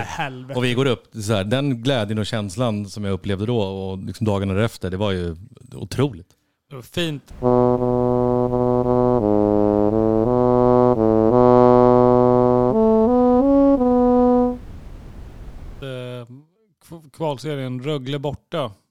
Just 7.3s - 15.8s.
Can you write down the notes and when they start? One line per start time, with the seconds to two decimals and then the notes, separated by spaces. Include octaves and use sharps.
7.43 B2
7.78 B2
8.49 B2
8.84 B2
9.19 G#2
9.90 A2
10.25 B2
10.96 A2
11.31 B2
12.72 A3
13.07 B3
13.42 C#4
13.78 B3